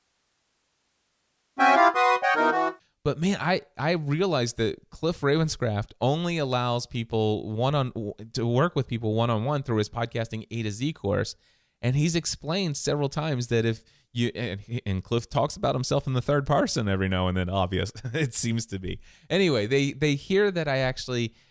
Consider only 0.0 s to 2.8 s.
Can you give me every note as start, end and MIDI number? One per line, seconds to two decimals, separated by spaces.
1.59 1.75 60
1.59 1.75 61
1.59 1.75 66
1.59 1.75 76
1.59 1.75 79
1.59 1.75 80
1.75 1.88 64
1.75 1.88 65
1.75 1.88 67
1.75 1.88 77
1.95 2.16 66
1.95 2.16 71
1.95 2.16 84
1.95 2.16 87
2.23 2.34 73
2.23 2.34 75
2.23 2.34 78
2.23 2.34 79
2.36 2.50 47
2.36 2.50 52
2.36 2.50 63
2.36 2.50 70
2.51 2.68 52
2.51 2.68 66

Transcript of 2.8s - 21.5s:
But man, I I realized that Cliff Ravenscraft only allows people one on to work with people one on one through his podcasting A to Z course, and he's explained several times that if you and, and Cliff talks about himself in the third person every now and then. Obvious, it seems to be. Anyway, they they hear that I actually